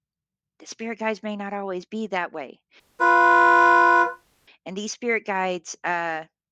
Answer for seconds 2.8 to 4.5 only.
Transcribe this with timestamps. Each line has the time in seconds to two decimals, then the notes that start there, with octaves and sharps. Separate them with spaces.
3.00 F4 B4